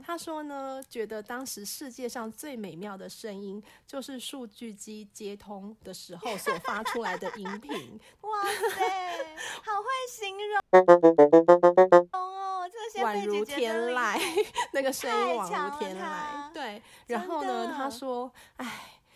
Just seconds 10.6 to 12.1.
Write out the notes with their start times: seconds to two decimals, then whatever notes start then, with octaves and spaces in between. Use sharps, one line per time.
10.73 F#3
10.88 F3
11.03 E3
11.18 D3
11.33 E3
11.48 F3
11.63 F3
11.77 F#3
11.92 F3